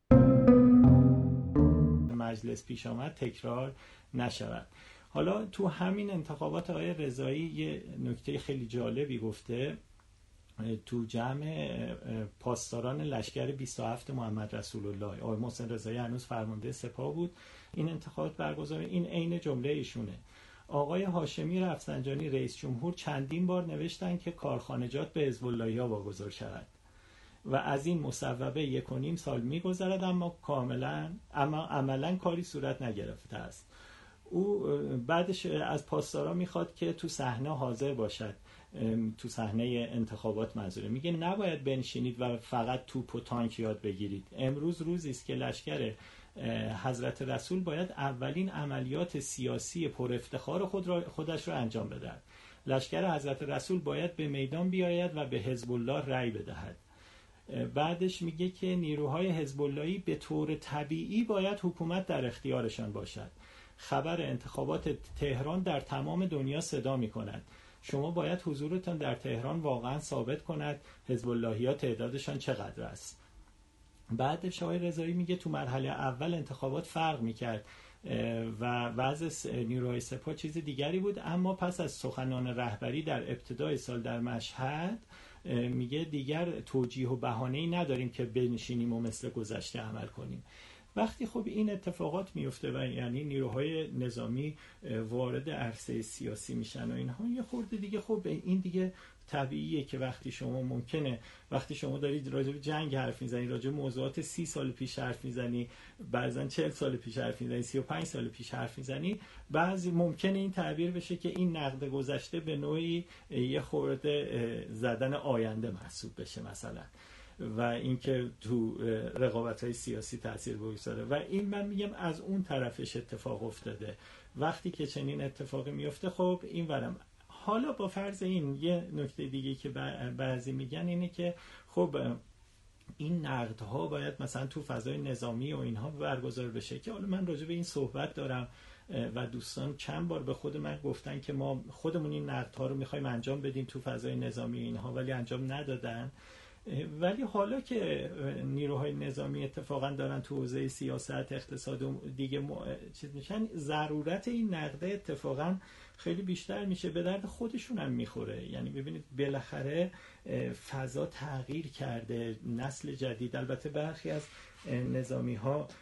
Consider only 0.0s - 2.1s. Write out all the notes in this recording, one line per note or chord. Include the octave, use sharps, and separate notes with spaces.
C2 A#2 C4
B3
F2 C3
D#2 D3